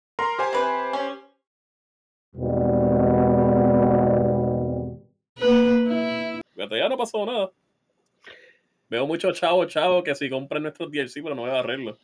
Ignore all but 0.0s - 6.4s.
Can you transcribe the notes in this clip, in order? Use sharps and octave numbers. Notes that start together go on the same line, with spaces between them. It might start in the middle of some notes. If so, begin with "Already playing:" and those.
A#4 A#5 C6
G4 C5 G#5
C3 B4
C#4
G#1 E2 B2 G3
A#3 B4
E4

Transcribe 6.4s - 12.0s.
Ya no pasó nada. Veo muchos chavos, chavos, que si compran nuestros DLC, pero no voy a arreglo.